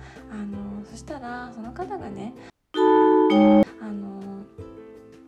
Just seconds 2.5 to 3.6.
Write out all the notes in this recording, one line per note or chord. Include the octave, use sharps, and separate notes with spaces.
D#4 F#4 A4 A5 B5
G#3 D#4 C#5 G5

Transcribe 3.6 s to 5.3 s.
あの